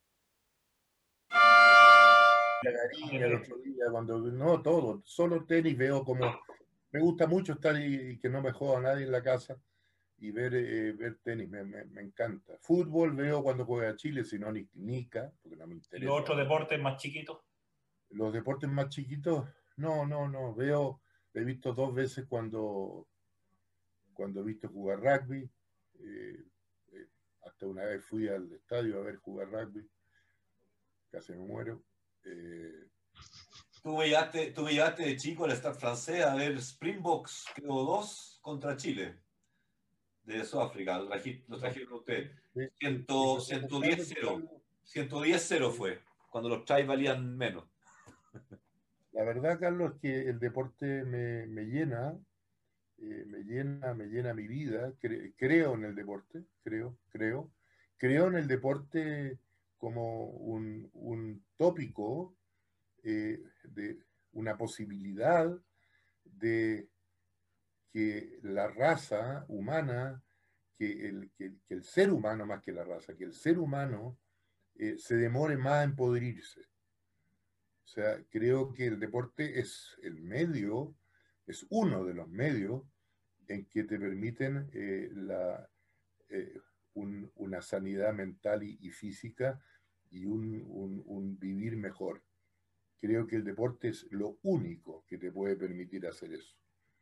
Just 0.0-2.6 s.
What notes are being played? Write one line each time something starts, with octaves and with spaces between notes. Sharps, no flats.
D5 F5